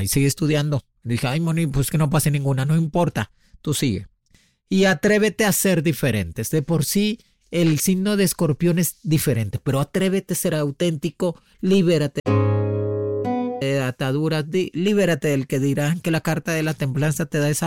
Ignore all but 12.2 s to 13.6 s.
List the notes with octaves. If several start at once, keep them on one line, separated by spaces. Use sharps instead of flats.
G#2 G#3 C#4
B3